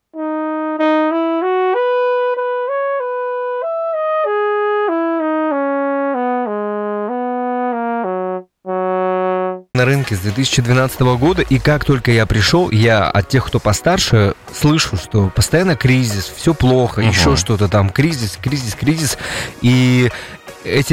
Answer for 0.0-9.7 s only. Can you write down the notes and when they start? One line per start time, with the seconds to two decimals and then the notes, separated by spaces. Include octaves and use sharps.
0.16 D#4
0.79 D#4
1.11 E4
1.42 F#4
1.74 B4
2.37 B4
2.68 C#5
3.00 B4
3.63 E5
3.94 D#5
4.25 G#4
4.89 E4
5.21 D#4
5.52 C#4
6.15 B3
6.47 G#3
7.09 B3
7.73 A#3
8.04 F#3
8.67 F#3